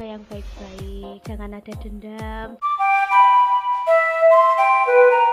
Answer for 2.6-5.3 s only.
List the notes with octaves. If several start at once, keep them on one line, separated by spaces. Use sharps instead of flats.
D6
G5
B5
E5
C6
G5
B4
A#5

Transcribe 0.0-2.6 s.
yang baik-baik. Jangan ada dendam